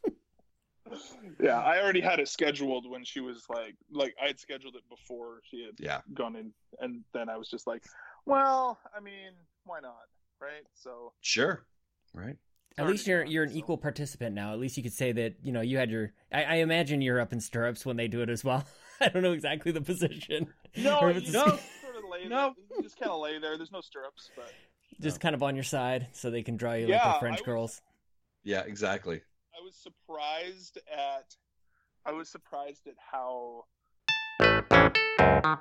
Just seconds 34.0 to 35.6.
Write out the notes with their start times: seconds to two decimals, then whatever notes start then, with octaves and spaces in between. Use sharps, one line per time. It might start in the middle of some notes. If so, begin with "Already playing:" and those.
34.09 A5
34.40 A1 A3 B4
34.71 A1 F2 E3 C#4 D4
34.95 A4
35.19 C#2 F#2 C4
35.44 D#3